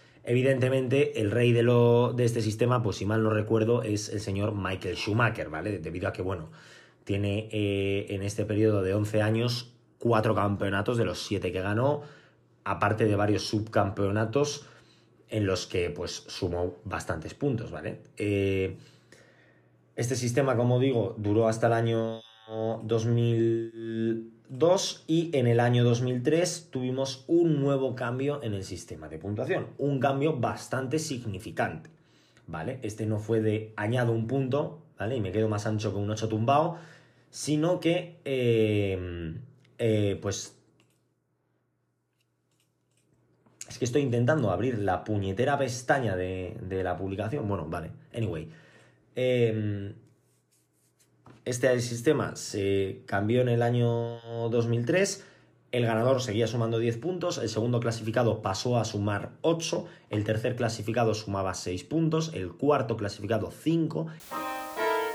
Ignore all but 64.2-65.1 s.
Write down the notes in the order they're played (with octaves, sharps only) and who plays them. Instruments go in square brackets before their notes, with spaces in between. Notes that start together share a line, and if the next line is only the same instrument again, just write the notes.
[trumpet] C4 [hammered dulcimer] D#4 D#5
[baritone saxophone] E4 [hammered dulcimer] F4 [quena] A4 [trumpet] A#4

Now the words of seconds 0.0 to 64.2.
Evidentemente, el rey de, lo, de este sistema, pues si mal no recuerdo, es el señor Michael Schumacher, ¿vale? Debido a que, bueno, tiene eh, en este periodo de 11 años cuatro campeonatos de los siete que ganó aparte de varios subcampeonatos en los que pues sumó bastantes puntos, ¿vale? Eh, este sistema, como digo, duró hasta el año 2002 y en el año 2003 tuvimos un nuevo cambio en el sistema de puntuación, un cambio bastante significante, ¿vale? Este no fue de añado un punto, ¿vale? Y me quedo más ancho que un 8 tumbado, sino que, eh, eh, pues Es que estoy intentando abrir la puñetera pestaña de, de la publicación. Bueno, vale. Anyway. Eh, este sistema se cambió en el año 2003. El ganador seguía sumando 10 puntos, el segundo clasificado pasó a sumar 8, el tercer clasificado sumaba 6 puntos, el cuarto clasificado 5,